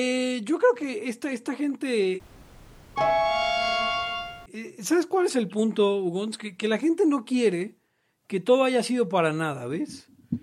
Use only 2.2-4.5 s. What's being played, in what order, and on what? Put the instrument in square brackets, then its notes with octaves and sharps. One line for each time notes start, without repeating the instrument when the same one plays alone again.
[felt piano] E5 G#5 [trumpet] C#6
[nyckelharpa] F5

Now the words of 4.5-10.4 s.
eh, ¿sabes cuál es el punto, Ugons? Que, que la gente no quiere que todo haya sido para nada, ¿ves?